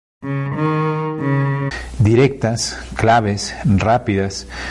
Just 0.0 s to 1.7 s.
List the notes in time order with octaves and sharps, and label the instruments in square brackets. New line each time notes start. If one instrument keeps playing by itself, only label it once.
[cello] C#3
D#3
C#3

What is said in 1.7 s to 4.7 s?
directas, claves, rápidas